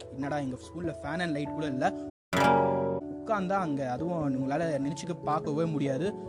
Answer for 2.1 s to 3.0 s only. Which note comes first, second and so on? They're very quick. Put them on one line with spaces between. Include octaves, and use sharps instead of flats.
F#2 C#3 G3 A#3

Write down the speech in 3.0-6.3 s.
உட்காந்தா அங்கே அதுவும் உங்களால் நினச்சிக்க பார்க்கவே முடியாது.